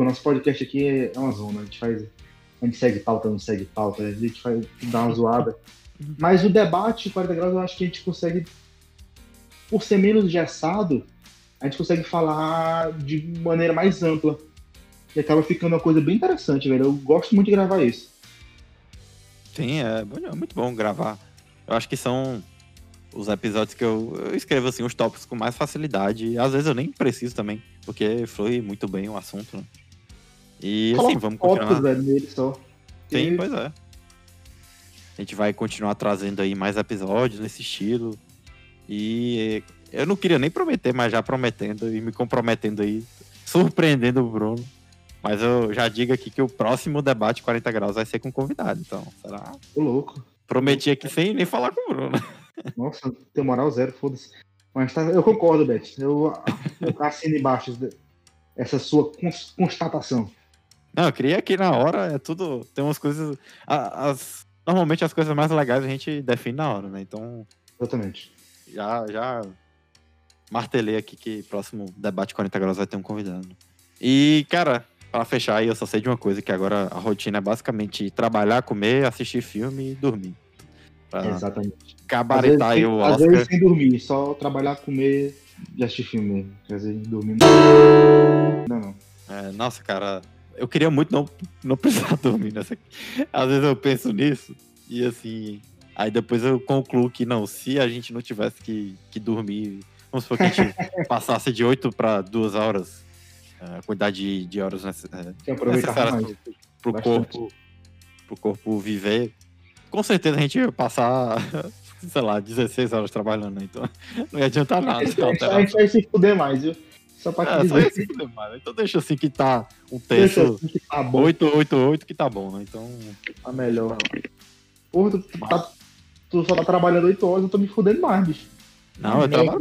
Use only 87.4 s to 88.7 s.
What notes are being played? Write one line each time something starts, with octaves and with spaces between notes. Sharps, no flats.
D3 D#4 E4 F#4 A4 C#5